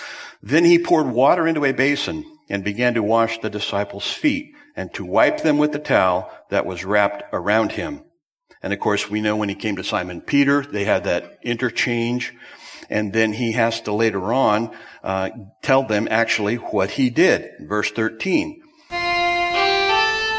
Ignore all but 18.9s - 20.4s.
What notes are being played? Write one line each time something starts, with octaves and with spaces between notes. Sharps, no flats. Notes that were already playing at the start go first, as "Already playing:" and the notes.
Already playing: F4
G4
A4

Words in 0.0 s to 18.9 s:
Then he poured water into a basin and began to wash the disciples' feet and to wipe them with the towel that was wrapped around him. And of course, we know when he came to Simon Peter, they had that interchange and then he has to later on uh, tell them actually what he did. Verse 13,